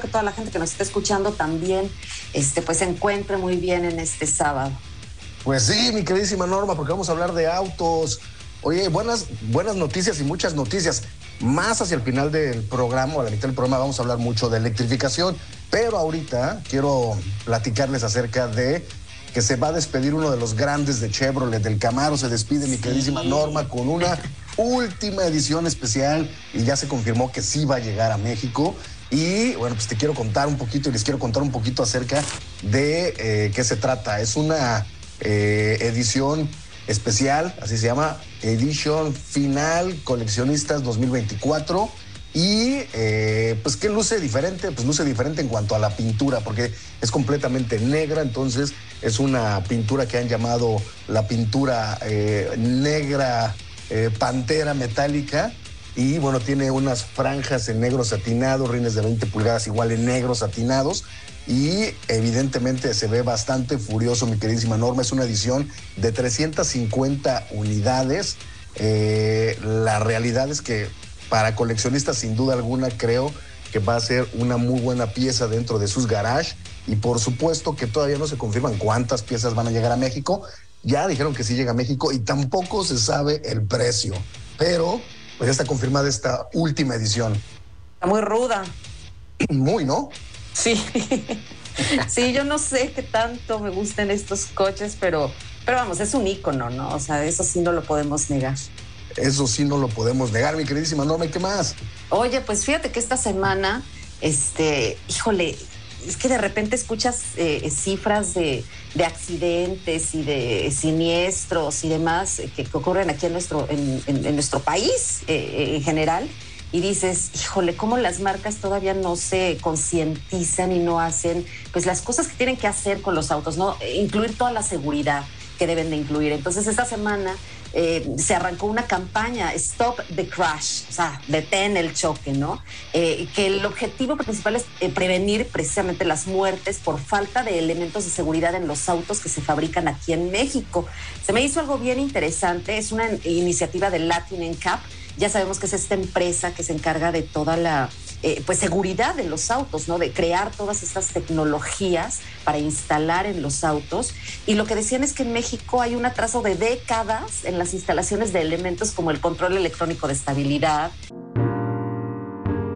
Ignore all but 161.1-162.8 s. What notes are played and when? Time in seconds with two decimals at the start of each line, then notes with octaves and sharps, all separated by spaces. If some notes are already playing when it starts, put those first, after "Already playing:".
Already playing: C3 F3 A#3
161.36 G2 A#2 G3 A#3 C#4 F4
162.45 G2 C#3 G3 A#3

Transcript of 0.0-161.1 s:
que toda la gente que nos esté escuchando también este, pues se encuentre muy bien en este sábado. Pues sí, mi queridísima Norma, porque vamos a hablar de autos. Oye, buenas, buenas noticias y muchas noticias. Más hacia el final del programa, o a la mitad del programa, vamos a hablar mucho de electrificación. Pero ahorita quiero platicarles acerca de que se va a despedir uno de los grandes de Chevrolet, del Camaro. Se despide mi queridísima Norma con una última edición especial y ya se confirmó que sí va a llegar a México. Y bueno, pues te quiero contar un poquito y les quiero contar un poquito acerca de eh, qué se trata. Es una eh, edición especial, así se llama, Edition Final Coleccionistas 2024. Y eh, pues que luce diferente, pues luce diferente en cuanto a la pintura, porque es completamente negra, entonces es una pintura que han llamado la pintura eh, negra eh, pantera metálica. Y bueno, tiene unas franjas en negro satinado, rines de 20 pulgadas igual en negros satinados. Y evidentemente se ve bastante furioso, mi queridísima Norma. Es una edición de 350 unidades. La realidad es que para coleccionistas, sin duda alguna, creo que va a ser una muy buena pieza dentro de sus garages. Y por supuesto que todavía no se confirman cuántas piezas van a llegar a México. Ya dijeron que sí llega a México y tampoco se sabe el precio. Pero pues ya está confirmada esta última edición. Está muy ruda. Muy, ¿no? Sí. sí, yo no sé qué tanto me gusten estos coches, pero, pero vamos, es un ícono, ¿no? O sea, eso sí no lo podemos negar. Eso sí no lo podemos negar, mi queridísima Norma. ¿Y qué más? Oye, pues fíjate que esta semana, este, híjole, es que de repente escuchas eh, cifras de, de, accidentes y de siniestros y demás eh, que, que, ocurren aquí en nuestro, en, en, en nuestro país eh, en general. Y dices, híjole, cómo las marcas todavía no se concientizan y no hacen pues las cosas que tienen que hacer con los autos, ¿no? Incluir toda la seguridad que deben de incluir. Entonces, esta semana eh, se arrancó una campaña, Stop the Crash, o sea, detén el choque, ¿no? Eh, que el objetivo principal es eh, prevenir precisamente las muertes por falta de elementos de seguridad en los autos que se fabrican aquí en México. Se me hizo algo bien interesante, es una iniciativa de Latin NCAP. Ya sabemos que es esta empresa que se encarga de toda la eh, pues seguridad de los autos, ¿no? De crear todas estas tecnologías para instalar en los autos. Y lo que decían es que en México hay un atraso de décadas en las instalaciones de elementos como el control electrónico de estabilidad,